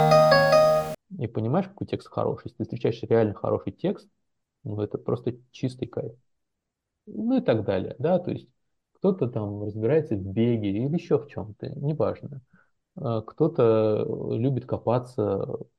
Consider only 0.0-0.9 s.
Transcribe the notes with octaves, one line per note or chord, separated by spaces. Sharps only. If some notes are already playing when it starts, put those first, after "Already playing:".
Already playing: D#3 A#3 D#4
D#5
C#5
D#5